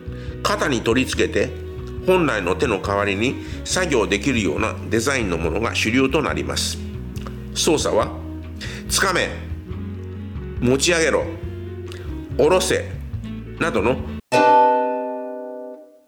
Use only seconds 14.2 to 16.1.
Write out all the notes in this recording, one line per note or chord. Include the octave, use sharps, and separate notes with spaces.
C4 D4 G4 B4 D#5 A5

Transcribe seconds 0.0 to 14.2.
肩に取り付けて本来の手の代わりに作業できるようなデザインのものが主流となります。操作はつかめ持ち上げろ下ろせなどの